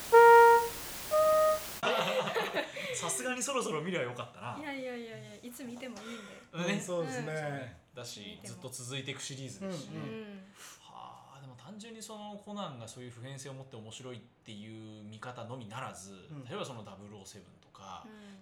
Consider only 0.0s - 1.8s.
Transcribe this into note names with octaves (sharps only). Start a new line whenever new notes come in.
A#4
D#5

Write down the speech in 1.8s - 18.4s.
さすがにそろそろ見りゃよかったな。いやいやいやいやいつ見てもいいんだよね。うんそうですうん。ね。だしずっと続いていくシリーズですしね、うん。うん。はあでも単純にそのコナンがそういう普遍性を持って面白いっていう見方のみならず、ん。例えばその007とか、うん。